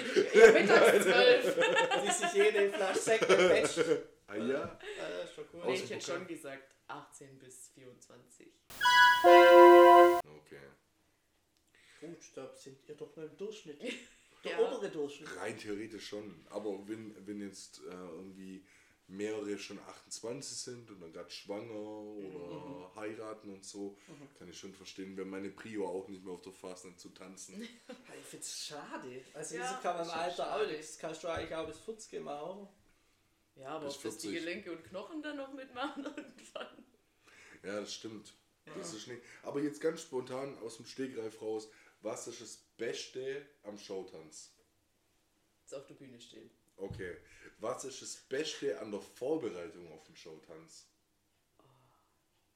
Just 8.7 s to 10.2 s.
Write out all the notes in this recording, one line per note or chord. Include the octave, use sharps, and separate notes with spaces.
B5 F#6 G#6
F4 C5 B5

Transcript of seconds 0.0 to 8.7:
ja, mittags zwölf. Die sich jede Flasche Sekt patcht. ah ja? Äh, ist schon cool. Nee, ich hätte schon gesagt 18 bis 24.